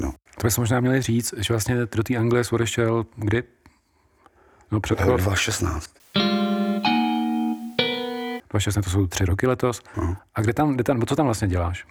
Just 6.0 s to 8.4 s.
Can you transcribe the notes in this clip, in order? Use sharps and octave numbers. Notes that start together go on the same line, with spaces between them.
G3 G#3 F4
A#3 D#4 F#5 G#5
B3 A#4 B4